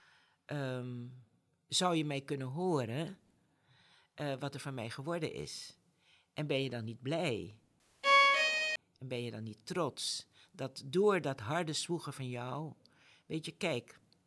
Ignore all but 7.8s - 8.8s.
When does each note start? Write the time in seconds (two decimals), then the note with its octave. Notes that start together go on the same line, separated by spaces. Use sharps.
8.04 C#5
8.36 D#5